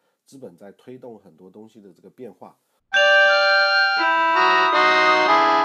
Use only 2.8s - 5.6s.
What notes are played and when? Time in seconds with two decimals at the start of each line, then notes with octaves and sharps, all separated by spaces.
2.94 D5 G5 G6 F7
3.29 F6
3.98 E4
4.36 F#4 A#5 D#6
4.74 D#4 F#4 D#5 C6
5.28 D4 E4 G#4